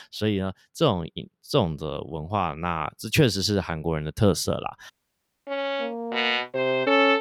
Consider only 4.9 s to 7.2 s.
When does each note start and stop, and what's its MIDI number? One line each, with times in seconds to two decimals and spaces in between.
5.48 5.87 61
5.80 6.37 58
6.12 6.40 47
6.54 6.86 48
6.54 6.86 72
6.87 7.14 61
6.87 7.16 69